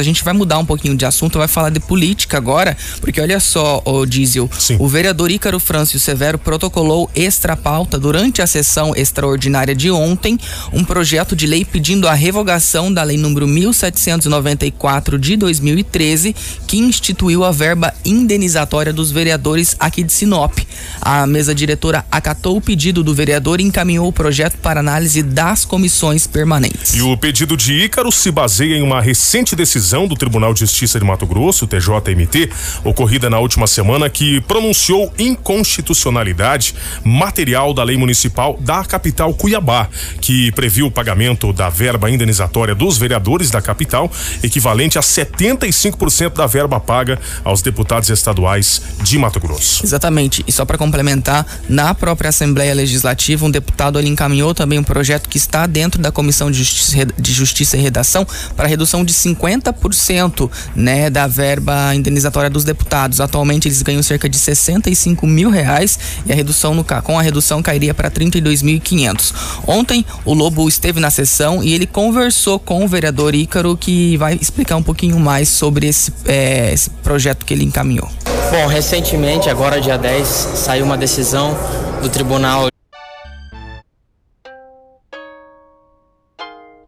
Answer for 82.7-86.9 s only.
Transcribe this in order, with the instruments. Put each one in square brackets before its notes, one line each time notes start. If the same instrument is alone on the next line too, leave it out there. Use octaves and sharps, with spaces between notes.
[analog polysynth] D5 F#5 A5
[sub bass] C#2 [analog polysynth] G6
[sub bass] B1 [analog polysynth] A2 A5 A6
[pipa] C4
D#4 C#5
D#3 G#4 F5 C6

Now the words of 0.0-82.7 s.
gente vai mudar um pouquinho de assunto, vai falar de política agora, porque olha só, o Diesel, Sim. o vereador Ícaro Frâncio Severo protocolou extra pauta durante a sessão extraordinária de ontem, um projeto de lei pedindo a revogação da lei número 1794 de 2013, que instituiu a verba indenizatória dos vereadores aqui de Sinop. A mesa diretora acatou o pedido do vereador e encaminhou o projeto para análise das comissões permanentes. E o pedido de Ícaro se baseia em uma recente decisão do Tribunal de Justiça de Mato Grosso, TJMT, ocorrida na última semana, que pronunciou inconstitucionalidade material da lei municipal da capital Cuiabá, que previu o pagamento da verba indenizatória dos vereadores da capital, equivalente a 70 75% da verba paga aos deputados estaduais de Mato Grosso. Exatamente. E só para complementar, na própria Assembleia Legislativa, um deputado ali encaminhou também um projeto que está dentro da Comissão de Justiça, de Justiça e Redação para redução de 50% né, da verba indenizatória dos deputados. Atualmente eles ganham cerca de 65 mil reais e a redução no, com a redução cairia para 32.500. Ontem o Lobo esteve na sessão e ele conversou com o vereador Ícaro que vai explicar um pouquinho mais sobre esse, é, esse projeto que ele encaminhou. Bom, recentemente, agora dia 10, saiu uma decisão do Tribunal